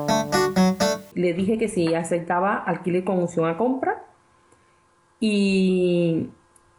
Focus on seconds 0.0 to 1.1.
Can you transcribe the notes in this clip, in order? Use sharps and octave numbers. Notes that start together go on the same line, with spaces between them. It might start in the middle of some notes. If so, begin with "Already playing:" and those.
Already playing: D3
A3
D4 F#4
F#3
A3 D4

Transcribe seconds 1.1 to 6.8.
le dije que si aceptaba alquiler con opción a compra. Y